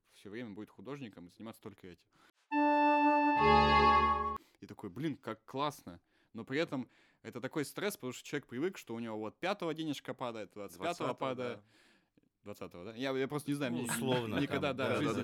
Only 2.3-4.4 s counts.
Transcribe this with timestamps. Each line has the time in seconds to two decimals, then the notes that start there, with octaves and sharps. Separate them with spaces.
2.52 D4 A5
3.39 D2 G#4 C#6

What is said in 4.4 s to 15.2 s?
И такой, блин, как классно. Но при этом это такой стресс, потому что человек привык, что у него вот пятого денежка падает, 25-го 20-го, падает. 20-го, да? Я, я просто не знаю, Ну, мне условно никогда там, да, да, в жизни да,